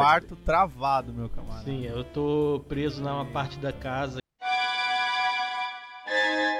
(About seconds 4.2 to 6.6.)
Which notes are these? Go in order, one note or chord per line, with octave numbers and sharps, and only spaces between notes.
F#5 B5 D6 G#6
D#4 C5 G#5 G#6 A6 B6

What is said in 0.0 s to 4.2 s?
quarto, travado, meu camarada. Sim, eu tô preso numa parte da casa